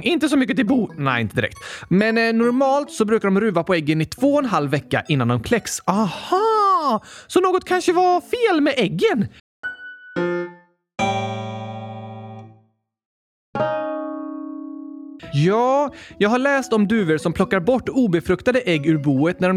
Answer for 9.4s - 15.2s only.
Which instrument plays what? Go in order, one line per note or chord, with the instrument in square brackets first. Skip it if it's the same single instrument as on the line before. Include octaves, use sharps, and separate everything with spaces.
[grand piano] F#6
F3
[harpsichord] A2 G3 G5
[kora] C#4 D#4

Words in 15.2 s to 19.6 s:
Ja, jag har läst om duvor som plockar bort obefruktade ägg ur boet när de